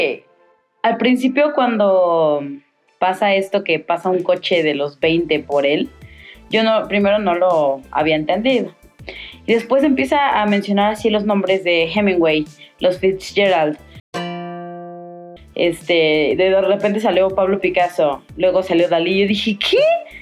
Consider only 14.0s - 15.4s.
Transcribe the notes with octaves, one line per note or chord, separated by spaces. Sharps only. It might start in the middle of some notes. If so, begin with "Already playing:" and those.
F3 D5 B5